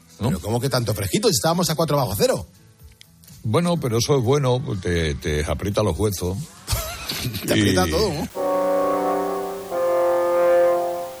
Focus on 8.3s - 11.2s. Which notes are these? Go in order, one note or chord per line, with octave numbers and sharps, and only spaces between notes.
G2 C3 F#3
C3 F3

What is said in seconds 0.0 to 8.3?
¿no? Pero ¿cómo que tanto fresquito? Estábamos a 4 bajo cero. Bueno, pero eso es bueno, te, te aprieta los huesos. Te aprieta todo, ¿no?